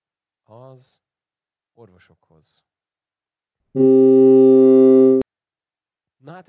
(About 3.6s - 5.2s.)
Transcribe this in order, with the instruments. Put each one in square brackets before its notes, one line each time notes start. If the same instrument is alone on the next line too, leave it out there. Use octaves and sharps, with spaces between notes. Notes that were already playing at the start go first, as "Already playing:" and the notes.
[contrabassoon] C3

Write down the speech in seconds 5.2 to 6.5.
Na hát